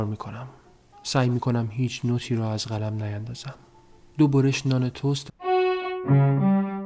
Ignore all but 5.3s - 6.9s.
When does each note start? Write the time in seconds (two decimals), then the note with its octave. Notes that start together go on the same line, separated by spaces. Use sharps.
5.43 F#4
6.07 C#3
6.40 G3